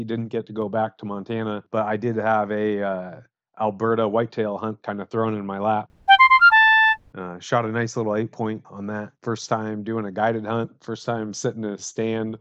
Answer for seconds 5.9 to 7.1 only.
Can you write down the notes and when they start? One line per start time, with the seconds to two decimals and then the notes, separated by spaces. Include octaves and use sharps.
6.08 G5
6.19 C6
6.30 C6
6.41 F6
6.51 A5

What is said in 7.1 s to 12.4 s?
Uh, shot a nice little eight point on that. First time doing a guided hunt. First time sitting in a stand.